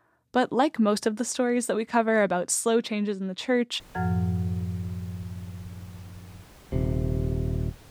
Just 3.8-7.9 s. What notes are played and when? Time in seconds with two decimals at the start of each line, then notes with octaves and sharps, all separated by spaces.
3.95 F#2 A2 F3 F#5 F6 G#6
6.72 D#1 C3